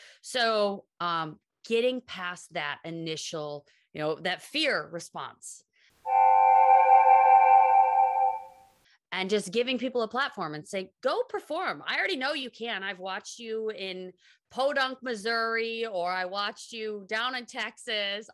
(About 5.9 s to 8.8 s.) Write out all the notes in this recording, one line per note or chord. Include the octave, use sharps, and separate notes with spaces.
C5 F#5 G5 A5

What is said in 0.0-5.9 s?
So, um, getting past that initial, you know, that fear response